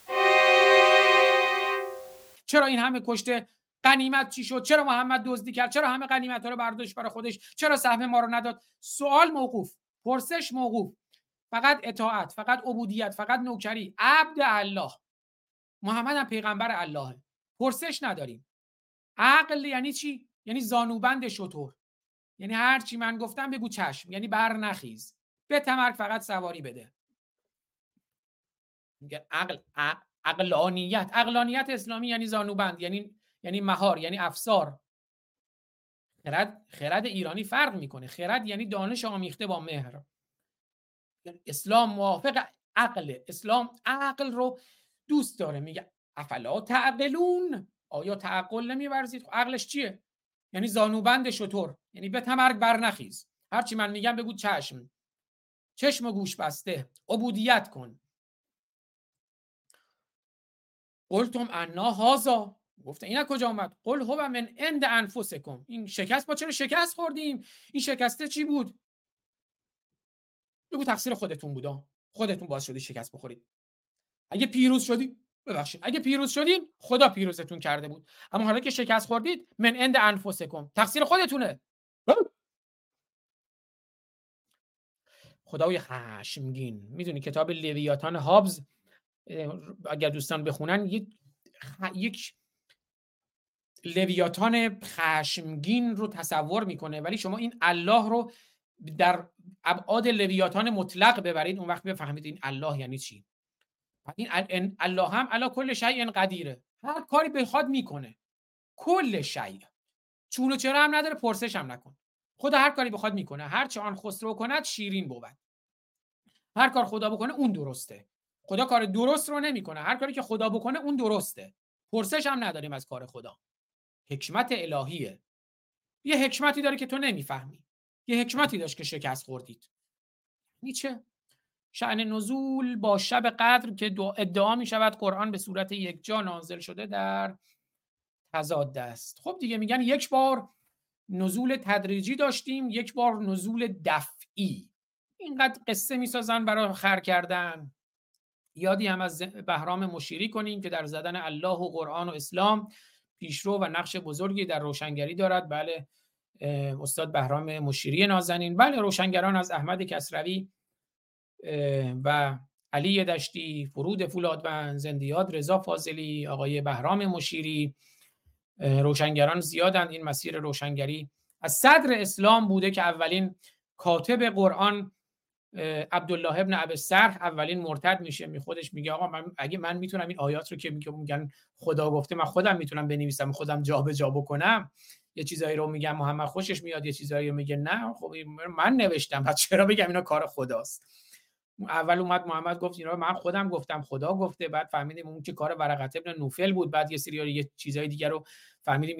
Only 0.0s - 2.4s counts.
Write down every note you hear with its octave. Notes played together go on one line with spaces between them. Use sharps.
F#4 G4 C5 D#5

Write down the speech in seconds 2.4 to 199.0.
چرا این همه کشته غنیمت چی شد؟ چرا محمد دزدی کرد؟ چرا همه غنیمت ها رو برداشت برای خودش؟ چرا سهم ما رو نداد؟ سوال موقوف پرسش موقوف. فقط اطاعت فقط عبودیت فقط نوکری. عبد الله. محمد هم پیغمبر الله پرسش نداریم. عقل یعنی چی؟ یعنی زانوبند شطور. یعنی هر چی من گفتم بگو چشم یعنی بر نخیز. به تمرک فقط سواری بده. میگه عقل عقلانیت. عقلانیت اسلامی یعنی زانوبند یعنی یعنی مهار یعنی افسار. خرد خرد ایرانی فرق می‌کنه. خرد یعنی دانش آمیخته با مهر. اسلام موافق عقل. اسلام عقل رو دوست داره. میگه افلا تعقلون؟ آیا تعقل نمیورزید؟ خب عقلش چیه؟ یعنی زانوبند شطور یعنی به تمرگ بر نخیز هرچی من میگم بگو چشم. چشم و گوش بسته. عبودیت کن. قلتم انا هازا گفته اینا کجا اومد؟ قل هو من عند انفسکم. این شکست با چرا شکست خوردیم؟ این شکسته چی بود؟ بگو تقصیر خودتون بودا. خودتون باعث شدی شکست بخورید. اگه پیروز شدی ببخشید اگه پیروز شدین خدا پیروزتون کرده بود. اما حالا که شکست خوردید من عند انفسکم. تقصیر خودتونه. خدای خشمگین. می‌دونی کتاب لویاتان هابز اگر دوستان بخونن یک یک لویاتان خشمگین رو تصور می‌کنه. ولی شما این الله رو در ابعاد لویاتان مطلق ببرید اون وقت بفهمید این الله یعنی چی. این الله هم علا کل شیء قدیره. هر کاری بخواد می‌کنه. کل شیء. چون و چرا هم نداره پرسش هم نکن. خدا هر کاری بخواد می‌کنه. هر چه آن خسرو کند شیرین بود. هر کار خدا بکنه اون درسته. خدا کار درست رو نمی‌کنه. هر کاری که خدا بکنه اون درسته. پرسش هم نداریم از کار خدا. حکمت الهیه. یه حکمتی داره که تو نمی‌فهمی. یه حکمتی داشت که شکست خوردید. نیچه شعن نزول با شب قدر که ادعا می شود قرآن به صورت یک جا نازل شده در تضاد است. خب دیگه میگن یک بار نزول تدریجی داشتیم یک بار نزول دفعی. اینقدر قصه می‌سازن برای خر کردن. یادی هم از بهرام مشیری کنیم که در زدن الله و قرآن و اسلام پیشرو و نقش بزرگی در روشنگری دارد. بله استاد بهرام مشیری نازنین. بله روشنگران از احمد کسروی و علی دشتی فرود فولادبند زندیاد رضا فاضلی آقای بهرام مشیری روشنگران زیادند. این مسیر روشنگری از صدر اسلام بوده که اولین کاتب قرآن عبدالله ابن ابی سرح اولین مرتد میشه. می خودش میگه آقا من اگه من می‌تونم این آیات رو که میگن خدا گفته من خودم می‌تونم بنویسم خودم جابجا جا بکنم یه چیزایی رو میگم محمد خوشش میاد یه چیزایی رو میگه نه. خب من نوشتم پس چرا بگم اینا کار خداست؟ اول اومد محمد گفت اینا من خودم گفتم. خدا گفته. بعد فهمیدیم اون که کار ورقت ابن نوفل بود. بعد یه سری یه چیزای دیگه رو فهمیدیم.